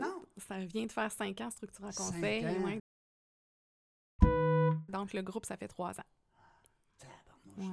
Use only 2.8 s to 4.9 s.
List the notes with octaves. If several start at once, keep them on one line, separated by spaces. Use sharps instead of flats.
D#3 B4